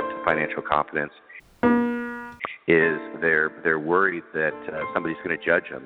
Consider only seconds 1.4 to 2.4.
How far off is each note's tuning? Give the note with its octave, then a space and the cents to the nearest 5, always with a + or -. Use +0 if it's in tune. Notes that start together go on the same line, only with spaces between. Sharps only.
A#3 +45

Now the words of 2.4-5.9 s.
is they're they're worried that uh, somebody's going to judge them.